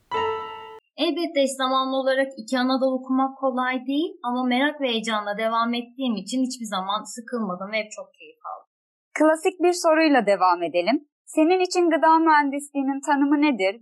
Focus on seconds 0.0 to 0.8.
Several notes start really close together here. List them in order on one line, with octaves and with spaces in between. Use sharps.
B5 A4 A#5